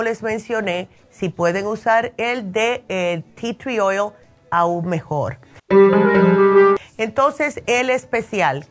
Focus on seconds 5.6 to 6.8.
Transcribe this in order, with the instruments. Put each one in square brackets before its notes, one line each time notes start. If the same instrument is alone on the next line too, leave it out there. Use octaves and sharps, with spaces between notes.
[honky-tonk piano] G3 [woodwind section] G4
[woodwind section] F3
[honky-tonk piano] G#3
[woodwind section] A#4
[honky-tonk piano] G3
[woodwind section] F3
G4
G4